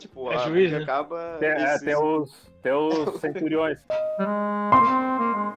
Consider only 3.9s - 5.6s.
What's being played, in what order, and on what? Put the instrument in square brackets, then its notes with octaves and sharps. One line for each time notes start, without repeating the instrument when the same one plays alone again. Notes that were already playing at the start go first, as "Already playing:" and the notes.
Already playing: [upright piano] D#5
[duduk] G3
G#3
[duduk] C4 [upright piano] C6
[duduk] A#3
C4
A#3
G#3